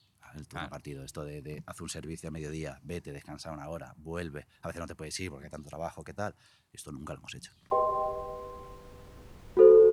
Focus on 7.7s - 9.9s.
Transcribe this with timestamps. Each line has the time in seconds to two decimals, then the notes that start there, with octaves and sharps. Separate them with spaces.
7.71 G4 B4 D#5 G5 C6
9.57 F#4 A4 C5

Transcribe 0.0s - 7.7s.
El turno partido, esto de, de haz un servicio a mediodía, vete, descansa una hora, vuelve. A veces no te puedes ir porque hay tanto trabajo, ¿qué tal? Esto nunca lo hemos hecho.